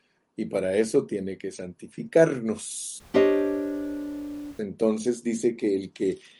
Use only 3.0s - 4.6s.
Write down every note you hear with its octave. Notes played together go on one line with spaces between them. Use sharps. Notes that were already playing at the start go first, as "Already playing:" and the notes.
D4 G4 A#4 C5 C#5 D#5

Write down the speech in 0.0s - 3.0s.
Y para eso tiene que santificarnos.